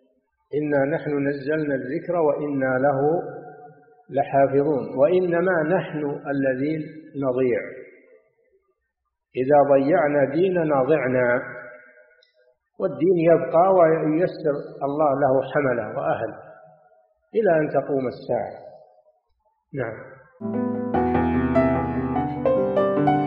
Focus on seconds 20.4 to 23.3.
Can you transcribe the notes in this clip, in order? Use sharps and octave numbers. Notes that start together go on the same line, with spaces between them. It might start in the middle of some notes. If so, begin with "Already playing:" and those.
Already playing: A2 G3
B3
B3
E2 F#4
E2
C3
C3 E5
E2
C3
D3 F#5
B3
C5
G3
G3 D5
D3
F#5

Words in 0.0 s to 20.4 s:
إنا نحن نزلنا الذكر وإنا له لحافظون. وإنما نحن الذين نضيع. إذا ضيعنا ديننا ضعنا والدين يبقى وييسر الله له حمله وأهل إلى أن تقوم الساعة. نعم.